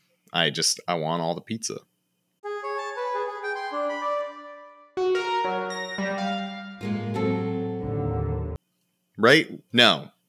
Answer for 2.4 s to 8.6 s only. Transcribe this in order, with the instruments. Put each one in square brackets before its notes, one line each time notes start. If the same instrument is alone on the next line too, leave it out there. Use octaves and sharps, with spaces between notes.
[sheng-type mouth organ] G#4
C#5
A5
B4
G#4
G#4
G5
C6
D4
B5
D5
[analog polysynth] F#4
A#4
F#3
A#6
G3
F5
[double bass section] A2 [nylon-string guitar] G#3 A#3 F4
[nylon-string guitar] F#3 C4 A4
[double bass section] D#2 A2 D3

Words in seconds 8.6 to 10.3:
Right? No.